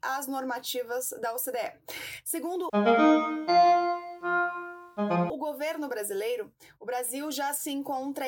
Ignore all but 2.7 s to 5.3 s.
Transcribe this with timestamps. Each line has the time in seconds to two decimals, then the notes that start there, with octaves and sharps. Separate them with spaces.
2.73 G#3
2.86 A#3
2.98 D#4
3.48 F4
4.23 F4
4.98 G#3
5.10 F3